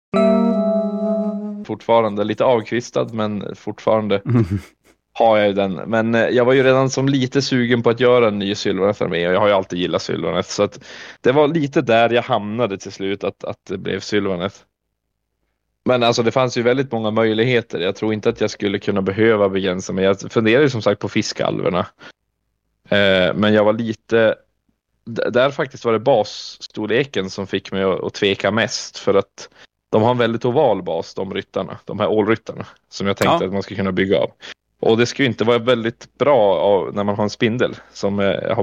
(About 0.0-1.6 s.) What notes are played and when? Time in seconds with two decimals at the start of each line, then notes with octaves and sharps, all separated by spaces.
0.14 G3 A#3 E5
0.54 G#3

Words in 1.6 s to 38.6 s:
fortfarande. Lite avkvistad men fortfarande har jag ju den. Men eh, jag var ju redan som lite sugen på att göra en ny Sylvaneth-armé och jag har ju alltid gillat Sylvaneth. Så att det var lite där jag hamnade till slut att, att det blev Sylvaneth. Men alltså det fanns ju väldigt många möjligheter. Jag tror inte att jag skulle kunna behöva begränsa mig. Jag funderade ju som sagt på fiskalverna. Eh, men jag var lite där faktiskt var det basstorleken som fick mig att, att tveka mest för att de har en väldigt oval bas, de ryttarna, de här ålryttarna som jag tänkte Ja. att man skulle kunna bygga av. Och det skulle inte vara väldigt bra när man har en spindel som eh, har